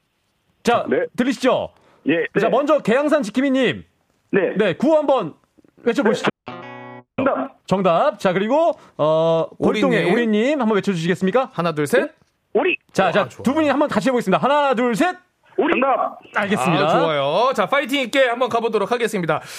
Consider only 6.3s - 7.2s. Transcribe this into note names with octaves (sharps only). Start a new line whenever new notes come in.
B2 D3 F3
B2 C#4